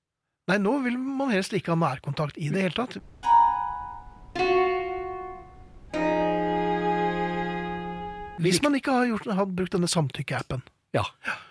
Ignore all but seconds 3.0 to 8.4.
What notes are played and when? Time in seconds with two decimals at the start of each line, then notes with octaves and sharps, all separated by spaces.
3.23 F#5 G#5 A#5 B5
4.35 F4 F#4
5.94 F3 D#4 G#4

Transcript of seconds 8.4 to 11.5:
Hvis man ikke har, gjort, har brukt denne samtykke-appen. Ja.